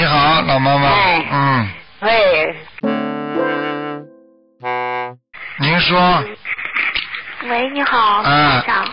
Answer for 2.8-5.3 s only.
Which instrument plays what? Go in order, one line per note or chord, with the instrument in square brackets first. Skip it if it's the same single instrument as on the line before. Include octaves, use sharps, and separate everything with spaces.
[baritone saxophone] D3 [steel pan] A3 C4 C#5
[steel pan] E4 B4 C5
[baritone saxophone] B2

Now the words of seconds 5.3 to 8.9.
您说，喂，你好，啊台长。